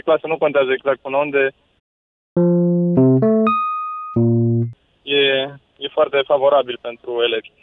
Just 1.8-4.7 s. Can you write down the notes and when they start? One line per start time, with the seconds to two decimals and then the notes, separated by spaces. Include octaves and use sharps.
2.37 F3
2.97 C3
3.22 A3
3.47 D#6
4.16 A#2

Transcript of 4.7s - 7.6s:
e, e foarte favorabil pentru elevi.